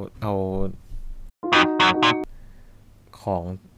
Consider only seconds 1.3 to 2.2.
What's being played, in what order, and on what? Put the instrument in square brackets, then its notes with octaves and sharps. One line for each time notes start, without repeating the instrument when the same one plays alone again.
[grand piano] F4
[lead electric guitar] F2 [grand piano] D#4 F#4
[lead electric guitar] F#2
[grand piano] D#4 F#4
[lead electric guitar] A#2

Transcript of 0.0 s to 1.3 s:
เอา